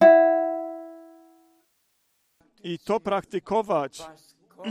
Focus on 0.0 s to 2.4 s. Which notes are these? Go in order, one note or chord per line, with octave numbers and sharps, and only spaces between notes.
E4 F#5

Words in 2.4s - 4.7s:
i to praktykować,